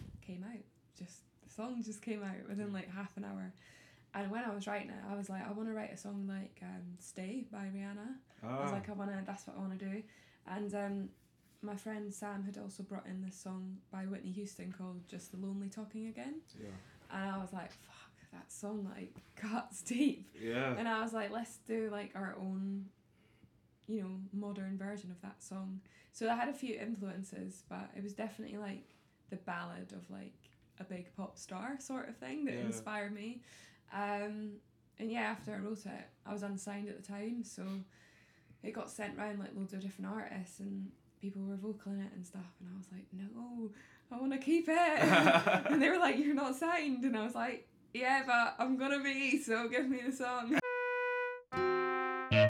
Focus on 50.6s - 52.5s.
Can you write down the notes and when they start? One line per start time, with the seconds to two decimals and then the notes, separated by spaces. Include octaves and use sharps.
50.64 B4
51.53 C4 F#4 G4
52.32 A2 D#5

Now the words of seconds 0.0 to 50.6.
came out. Just the song just came out within like half an hour. And when I was writing it, I was like, I want to write a song like um, "Stay" by Rihanna. I was Ah, like, I wanna. That's what I wanna do. And um, my friend Sam had also brought in this song by Whitney Houston called "Just the Lonely Talking Again," yeah. and I was like, fuck, that song like cuts deep. Yeah. And I was like, let's do like our own, you know, modern version of that song. So I had a few influences, but it was definitely like the ballad of like a big pop star sort of thing that Yeah. inspired me. Um, and yeah, after I wrote it, I was unsigned at the time, so it got sent round like loads of different artists and people were vocaling it and stuff. And I was like, no, I want to keep it. and they were like, you're not signed. And I was like, yeah, but I'm gonna be, so give me the song.